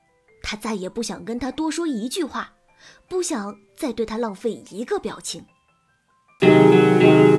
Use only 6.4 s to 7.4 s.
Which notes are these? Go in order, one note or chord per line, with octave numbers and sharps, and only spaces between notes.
C3 D#3 F#3 G#3
F#3
C3 D#3 F#3 G#3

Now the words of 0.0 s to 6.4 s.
他再也不想跟他多说一句话，不想再对他浪费一个表情。